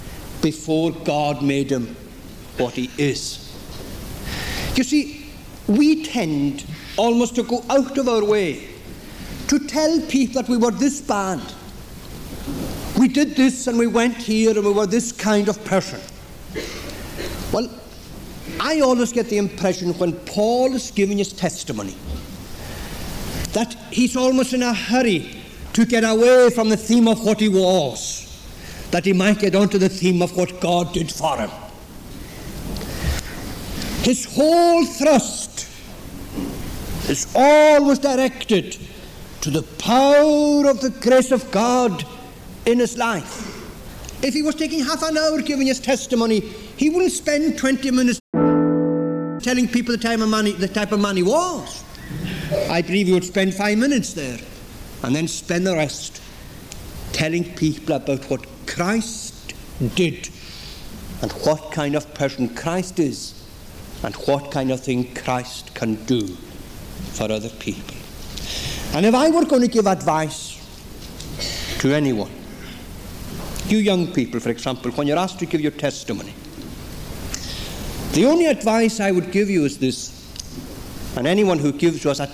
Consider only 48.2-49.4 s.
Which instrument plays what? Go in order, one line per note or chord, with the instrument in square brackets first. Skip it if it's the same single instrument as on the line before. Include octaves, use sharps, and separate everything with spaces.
[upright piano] E3 B3 D4 A4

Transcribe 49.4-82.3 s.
telling people the type of money, the type of he was. I believe he would spend five minutes there and then spend the rest telling people about what Christ did and what kind of person Christ is and what kind of thing Christ can do for other people. And if I were going to give advice to anyone, you young people, for example, when you're asked to give your testimony, the only advice I would give you is this, and anyone who gives us a